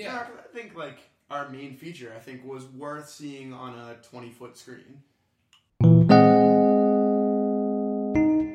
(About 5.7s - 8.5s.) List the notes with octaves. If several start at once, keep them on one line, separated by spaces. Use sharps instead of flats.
A#2 E3
G#3 C4 G#4 D#5 F#5
D#4